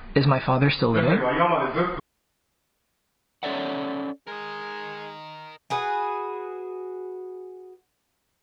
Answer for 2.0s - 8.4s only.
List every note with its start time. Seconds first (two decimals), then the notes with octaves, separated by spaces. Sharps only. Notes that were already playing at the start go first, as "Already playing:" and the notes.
3.43 C#4 A4 C#5 D5 E5 F#5
4.28 G#3 A#4 D#5
5.70 F#4 G#4 B4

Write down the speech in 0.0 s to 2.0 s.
Is my father still living?